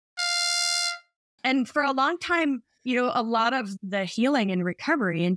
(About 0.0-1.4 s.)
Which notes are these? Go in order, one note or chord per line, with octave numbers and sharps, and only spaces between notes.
F5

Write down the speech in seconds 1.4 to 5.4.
and for a long time, you know, a lot of the healing and recovery and